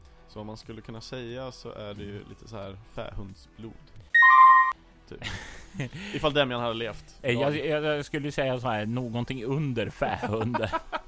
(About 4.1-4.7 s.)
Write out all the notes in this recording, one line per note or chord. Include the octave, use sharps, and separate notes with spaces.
A#6
C6
D6
C6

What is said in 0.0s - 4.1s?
Så om man skulle kunna säga så är det ju lite så här fähundsblod.